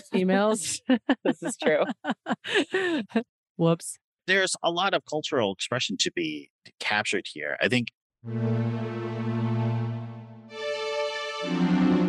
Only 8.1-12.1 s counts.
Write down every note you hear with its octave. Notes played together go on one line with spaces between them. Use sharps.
A#2 A3
A4 D5
F3 F#3 C4 D4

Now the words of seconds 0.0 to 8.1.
emails. this is true. Whoops. There's a lot of cultural expression to be captured here. I think